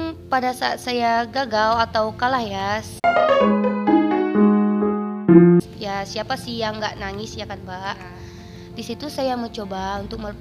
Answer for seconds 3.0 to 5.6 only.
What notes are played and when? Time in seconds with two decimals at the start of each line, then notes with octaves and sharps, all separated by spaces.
3.04 F5
3.16 D#5
3.29 C#5
3.40 G#3 B4
3.64 B4
3.87 D#4 G#4
4.11 F#4
4.35 G#3
4.81 G#4
5.28 F3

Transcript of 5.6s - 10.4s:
ya siapa sih yang nggak nangis ya kan, Mbak? Ya. Di situ saya mencoba untuk